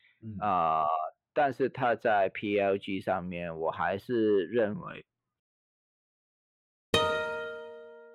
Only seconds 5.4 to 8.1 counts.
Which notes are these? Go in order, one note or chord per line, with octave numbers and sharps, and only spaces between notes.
A#4 D#5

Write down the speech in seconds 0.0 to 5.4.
嗯啊、但是他在 PLG 上面，我还是认为